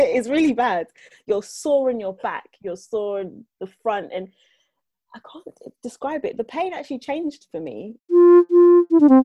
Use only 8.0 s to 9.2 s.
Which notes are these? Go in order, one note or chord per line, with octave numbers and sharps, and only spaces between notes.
F4
F4
E4
D4
C4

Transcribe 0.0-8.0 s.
It's really bad. You're sore in your back, you're sore in the front, and I can't describe it. The pain actually changed for me.